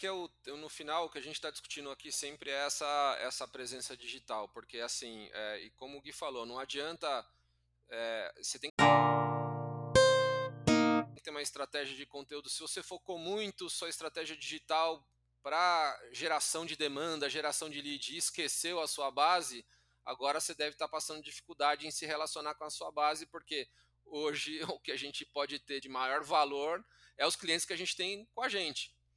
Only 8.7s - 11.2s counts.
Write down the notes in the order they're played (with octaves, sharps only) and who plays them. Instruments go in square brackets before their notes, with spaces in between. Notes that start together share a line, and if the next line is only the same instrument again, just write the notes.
[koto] A#2 D3 A#4
[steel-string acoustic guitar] C5
A#3 D#4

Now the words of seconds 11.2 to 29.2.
que ter uma estratégia de conteúdo. Se você focou muito sua estratégia digital para geração de demanda, geração de lead e esqueceu a sua base, agora você deve estar tá passando dificuldade em se relacionar com a sua base, porque hoje o que a gente pode ter de maior valor é os clientes que a gente tem com a gente.